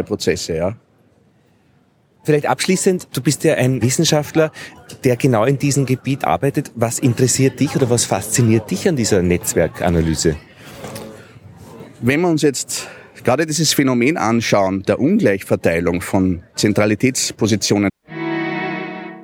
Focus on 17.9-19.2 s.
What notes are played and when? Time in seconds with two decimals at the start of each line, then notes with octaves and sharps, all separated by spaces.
18.08 D#3 F#3 A3 D#4 E4 F#4